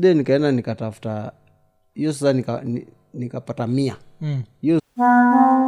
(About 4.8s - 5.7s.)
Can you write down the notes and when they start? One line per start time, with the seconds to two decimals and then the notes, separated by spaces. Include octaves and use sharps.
4.97 B3
5.30 C4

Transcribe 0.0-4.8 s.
day nikaenda nikatafuta hiyo sasa nika, ni, nikapata mia. Hiyo